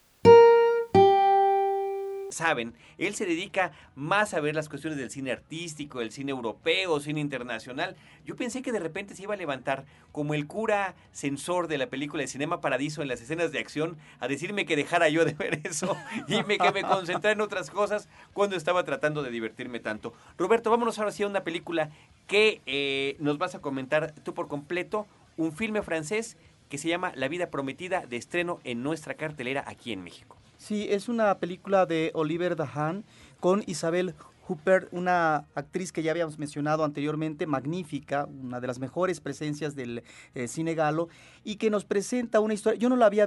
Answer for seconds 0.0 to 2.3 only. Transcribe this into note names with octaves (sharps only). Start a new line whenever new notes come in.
A#4
G4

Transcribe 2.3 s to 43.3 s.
saben, él se dedica más a ver las cuestiones del cine artístico, del cine europeo, cine internacional. Yo pensé que de repente se iba a levantar como el cura censor de la película de Cinema Paradiso en las escenas de acción a decirme que dejara yo de ver eso y me, que me concentrara en otras cosas cuando estaba tratando de divertirme tanto. Roberto, vámonos ahora sí a una película que eh, nos vas a comentar tú por completo, un filme francés que se llama La vida prometida de estreno en nuestra cartelera aquí en México. Sí, es una película de Oliver Dahan con Isabel Huppert, una actriz que ya habíamos mencionado anteriormente, magnífica, una de las mejores presencias del eh, cine galo, y que nos presenta una historia. Yo no la había